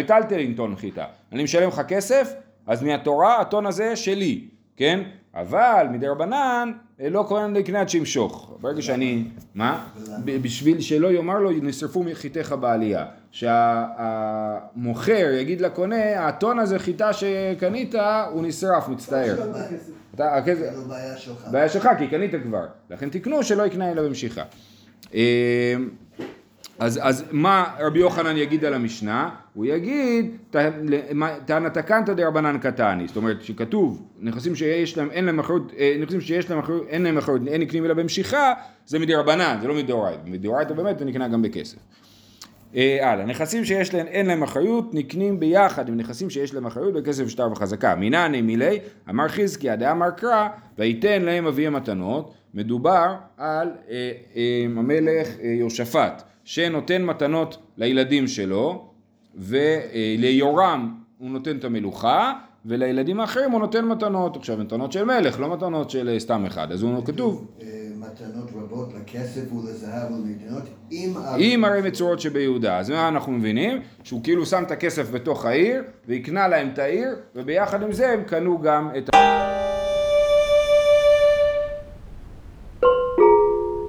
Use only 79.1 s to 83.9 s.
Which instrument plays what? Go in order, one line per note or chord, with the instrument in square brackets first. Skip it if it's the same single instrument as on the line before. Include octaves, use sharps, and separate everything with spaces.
[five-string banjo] G#3 G4 [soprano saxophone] A#4
[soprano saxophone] D5
[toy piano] B4 C6
F4 G#4 A#5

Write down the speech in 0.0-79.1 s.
מטלטלין טון חיטה. אני משלם לך כסף, אז מהתורה הטון הזה שלי, כן? אבל מדי רבנן אה, לא כהן לקנת שימשוך. ברגע שאני, מה? בשביל שלא יאמר לו נשרפו מחיתך בעלייה. שהמוכר יגיד לקונה, הטון הזה חיטה שקנית הוא נשרף, מצטער. אתה- הכסף- זה לא בעיה שלך. בעיה שלך, כי קנית כבר. לכן תקנו שלא יקנה אלא במשיכה. אז, אז מה רבי יוחנן יגיד על המשנה? הוא יגיד, "ת- מה- תנא תקנתא דרבנן קטני, זאת אומרת שכתוב נכסים שיש להם, אין להם אחריות, אה, נכסים שיש להם אחריות, אין להם אחריות, אין נקנים אלא במשיכה, זה מדרבנן, זה לא מדאורייתא, מדאורייתא באמת זה נקנה גם בכסף. אה, הלאה, נכסים שיש להם, אין להם אחריות, נקנים ביחד עם נכסים שיש להם אחריות בכסף שטר וחזקה. מינני מילי, אמר חזקיה דאמר קרא, ויתן להם אביהם מתנות, מדובר על אה, אה, המלך אה, יהושפט, שנותן מתנות לילדים שלו, וליורם הוא נותן את המלוכה, ולילדים האחרים הוא נותן מתנות. עכשיו, מתנות של מלך, לא מתנות של אה, סתם אחד, אז הוא כתוב, אה, מתנות רבות לכסף ולזהב ולמדינות עם עם ערי מצורות שביהודה. אז מה אנחנו מבינים? שהוא כאילו שם את הכסף בתוך העיר, והקנה להם את העיר, וביחד עם זה הם קנו גם את